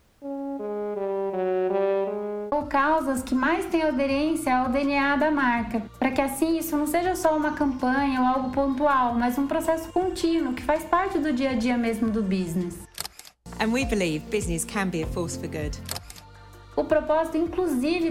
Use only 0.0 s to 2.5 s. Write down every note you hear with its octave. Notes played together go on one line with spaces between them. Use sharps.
C#4
G#3
G3
F#3
G3
G#3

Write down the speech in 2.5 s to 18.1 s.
ou causas que mais têm aderência ao DNA da marca, para que assim isso não seja só uma campanha ou algo pontual, mas um processo contínuo que faz parte do dia a dia mesmo do business. And we believe business can be a force for good. O propósito, inclusive,